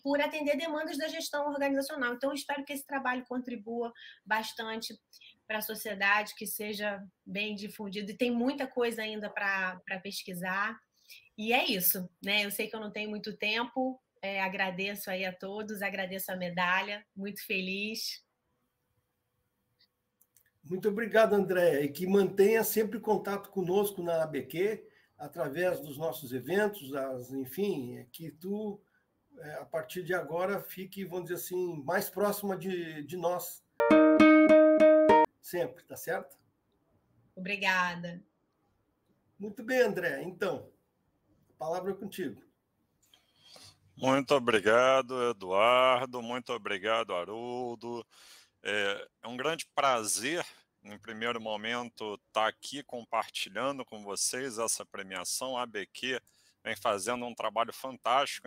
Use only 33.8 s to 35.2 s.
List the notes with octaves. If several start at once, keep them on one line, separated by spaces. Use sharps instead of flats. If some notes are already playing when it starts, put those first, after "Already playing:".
Already playing: A#4 D5
D#4
D#4
D#4
D#4
A#4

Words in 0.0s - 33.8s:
por atender demandas da gestão organizacional. Então, espero que esse trabalho contribua bastante para a sociedade, que seja bem difundido. E tem muita coisa ainda para pesquisar. E é isso, né? Eu sei que eu não tenho muito tempo. É, agradeço aí a todos, agradeço a medalha, muito feliz. Muito obrigado, André, e que mantenha sempre contato conosco na ABQ, através dos nossos eventos, as, enfim, que tu, é, a partir de agora, fique, vamos dizer assim, mais próxima de, de nós